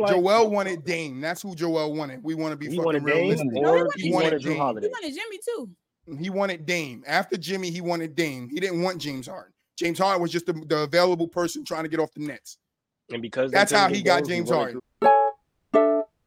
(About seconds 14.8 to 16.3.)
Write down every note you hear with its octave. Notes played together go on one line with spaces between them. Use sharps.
A4 C#5 G#5
D4 A4 E5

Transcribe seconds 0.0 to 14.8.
Like Joel wanted Dame. That's who Joel wanted. We want to be he fucking wanted Dame realistic. No, he or wanted he Dame. wanted Jrue He he wanted Jimmy too. Mm, he wanted Dame. After Jimmy, he wanted Dame. He didn't want James Harden. James Harden was just the, the available person trying to get off the Nets. And because That's how he get got Dame, James wanted Harden.